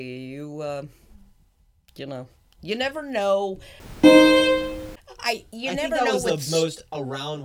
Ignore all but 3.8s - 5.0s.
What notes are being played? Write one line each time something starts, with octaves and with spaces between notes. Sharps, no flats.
D#4 C5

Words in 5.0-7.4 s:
I you I never think that know was what's the most around